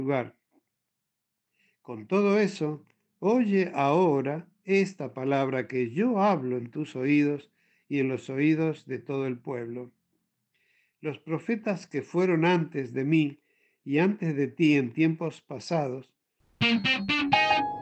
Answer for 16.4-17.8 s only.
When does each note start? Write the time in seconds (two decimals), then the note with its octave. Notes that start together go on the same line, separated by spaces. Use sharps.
16.62 A#3
16.85 C4
17.09 D4
17.32 D#4 G#5
17.50 G#5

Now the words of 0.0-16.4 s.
lugar. Con todo eso, oye ahora esta palabra que yo hablo en tus oídos y en los oídos de todo el pueblo. Los profetas que fueron antes de mí y antes de ti en tiempos pasados